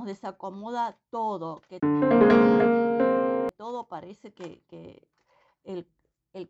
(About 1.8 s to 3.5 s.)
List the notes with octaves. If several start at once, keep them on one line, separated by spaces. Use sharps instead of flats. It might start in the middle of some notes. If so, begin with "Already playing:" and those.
D3
C4
A#3
G#3
A#3
A#3
C4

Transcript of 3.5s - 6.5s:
todo parece que, el